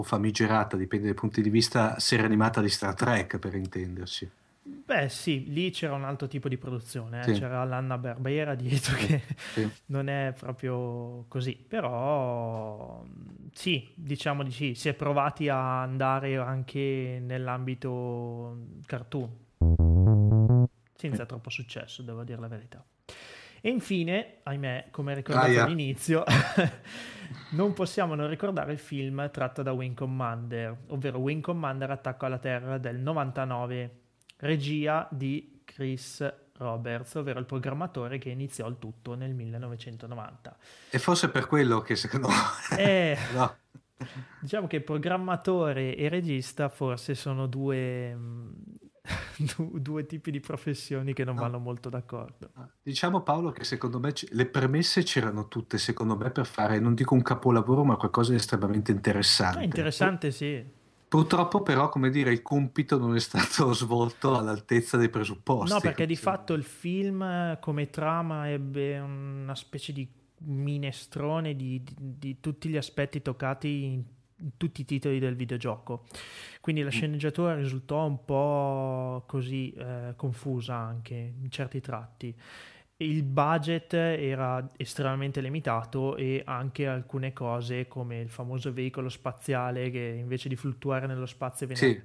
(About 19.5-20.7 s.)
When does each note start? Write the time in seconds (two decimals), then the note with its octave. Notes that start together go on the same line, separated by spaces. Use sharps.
19.61 E2
19.79 E2
19.96 F#2
20.07 A2
20.14 G#2
20.31 A2
20.49 B2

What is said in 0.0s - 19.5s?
famigerata, dipende dai punti di vista, serie animata di Star Trek, per intenderci. Beh sì, lì c'era un altro tipo di produzione, eh? sì. c'era l'Anna Barbera dietro che sì. non è proprio così, però sì, diciamo di sì, si è provati a andare anche nell'ambito cartoon,